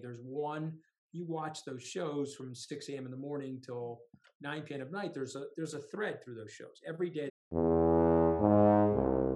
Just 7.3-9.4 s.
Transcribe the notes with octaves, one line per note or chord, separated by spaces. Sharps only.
E2
G#2
C2